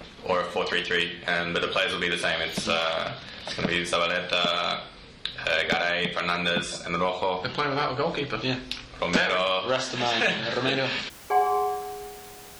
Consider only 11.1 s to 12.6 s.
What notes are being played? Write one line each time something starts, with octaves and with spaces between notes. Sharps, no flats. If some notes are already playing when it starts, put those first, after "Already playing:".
G#4 D5 F#5 G#5 C6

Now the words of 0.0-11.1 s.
or a 4 3 3, and but the players will be the same. It's uh, it's going to be Zabaleta, uh, Garay, Fernandez, and Rojo, They're playing without a goalkeeper. Yeah. Romero, Rastaman, Romero.